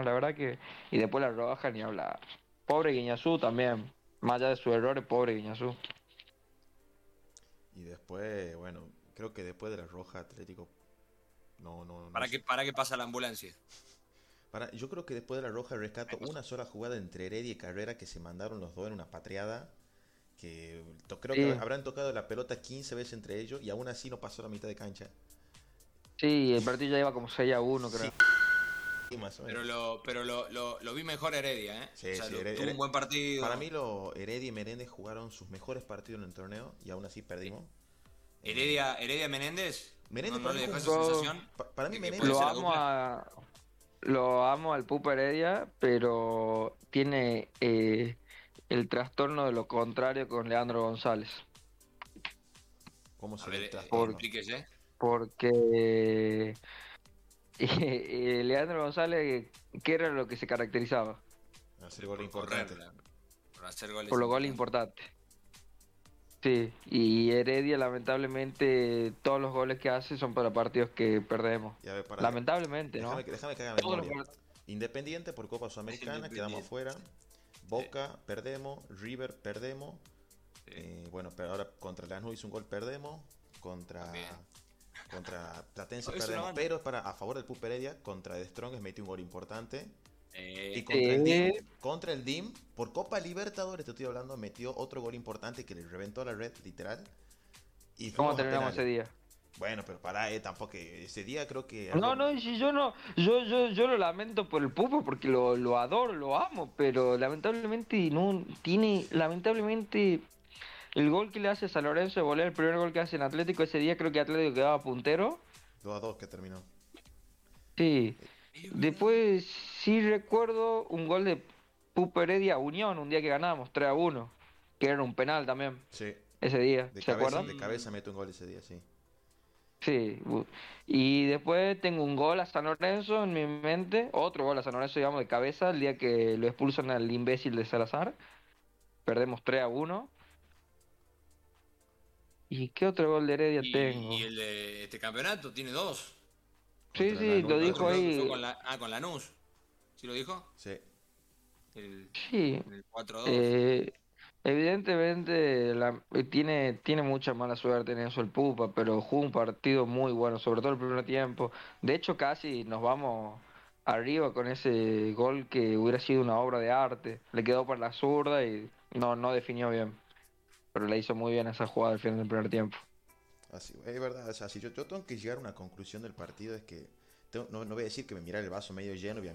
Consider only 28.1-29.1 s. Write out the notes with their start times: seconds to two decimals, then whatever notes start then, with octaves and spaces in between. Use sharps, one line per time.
28.20 F#6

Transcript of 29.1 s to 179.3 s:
Sí, más o menos. Pero lo, pero lo, lo, lo vi mejor Heredia, ¿eh? Sí, O sea, sí, lo- Heredia- tuvo un buen partido. Para mí, lo, Heredia y Menéndez jugaron sus mejores partidos en el torneo y aún así perdimos. Heredia, Heredia Menéndez. Menéndez ¿No, no para le dejó esa sensación? Para mí Menéndez- Lo amo a lo amo al Pupa Heredia, pero tiene eh, el trastorno de lo contrario con Leandro González. ¿Cómo se ve eh, explíquese. Porque eh, Leandro González, ¿qué era lo que se caracterizaba? Hacer gol Por importante. correr, por hacer goles. Por los goles importantes. Sí, y Heredia lamentablemente todos los goles que hace son para partidos que perdemos. Para- Lamentablemente, ¿no? Déjame, déjame que haga Independiente por Copa Sudamericana, quedamos afuera. Boca, perdemos. River, perdemos. Sí. Eh, bueno, pero ahora contra Lanús hizo un gol, perdemos. Contra. También. Contra Platense perdemos. Pero es para, a favor del Pup Heredia, contra The Strongest metió un gol importante. Eh, Y contra el. DIM, contra el DIM, por Copa Libertadores, te estoy hablando, metió otro gol importante que le reventó la red, literal. Y ¿Cómo terminamos ese día? Bueno, pero pará, eh, tampoco. Ese día creo que. No, no, si yo no, yo, yo, yo lo lamento por el Pupo porque lo, lo adoro, lo amo, pero lamentablemente no tiene, lamentablemente el gol que le hace a San Lorenzo de volea, el primer gol que hace en Atlético ese día creo que Atlético quedaba puntero. 2 a 2 que terminó. Sí. Después sí recuerdo un gol de Pupo Heredia a Unión, un día que ganamos 3 a 1, que era un penal también Sí. ese día, De ¿se cabeza, acuerdan? de cabeza mete un gol ese día, sí. Sí, y después tengo un gol a San Lorenzo en mi mente, otro gol a San Lorenzo, digamos, de cabeza, el día que lo expulsan al imbécil de Salazar. Perdemos 3 a 1. ¿Y qué otro gol de Heredia y, tengo? y el de este campeonato tiene dos. Sí, sí, Lanús, lo dijo ahí. con la, ah, con Lanús. ¿Sí lo dijo? Sí. El, Sí, el 4-2. eh, evidentemente la- eh, tiene, tiene mucha mala suerte en eso el Pupa, pero jugó un partido muy bueno, sobre todo el primer tiempo. De hecho, casi nos vamos arriba con ese gol que hubiera sido una obra de arte. Le quedó por la zurda y no, no definió bien. Pero le hizo muy bien esa jugada al final del primer tiempo. Así, es verdad, o sea, si yo, yo tengo que llegar a una conclusión del partido es que tengo- no, no voy a decir que me mirar el vaso medio lleno, voy a